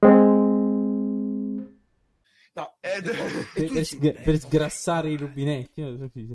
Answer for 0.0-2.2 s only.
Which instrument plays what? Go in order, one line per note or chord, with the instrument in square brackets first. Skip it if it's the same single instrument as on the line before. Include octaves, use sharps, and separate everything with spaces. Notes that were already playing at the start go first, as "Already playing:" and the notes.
[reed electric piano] G#3 C4